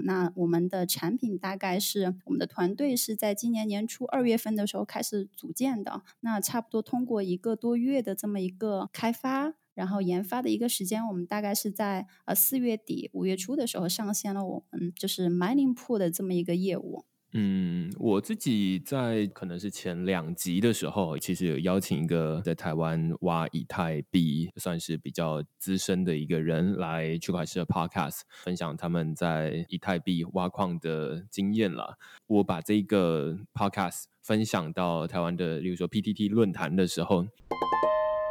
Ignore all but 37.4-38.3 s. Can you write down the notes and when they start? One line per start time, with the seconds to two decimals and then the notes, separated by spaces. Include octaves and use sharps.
37.51 C6
37.62 C6
37.72 A5
37.83 D#5